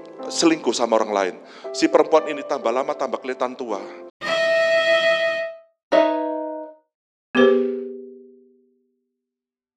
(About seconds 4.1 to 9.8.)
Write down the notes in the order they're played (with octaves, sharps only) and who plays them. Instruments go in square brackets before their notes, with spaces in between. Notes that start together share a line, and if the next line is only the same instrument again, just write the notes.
[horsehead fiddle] D#5 E5
[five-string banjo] D#4 B4 C#5 D#5 E5
[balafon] B3 G4 G#4 B4 C5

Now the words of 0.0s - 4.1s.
selingkuh sama orang lain. Si perempuan ini tambah lama tambah kelihatan tua.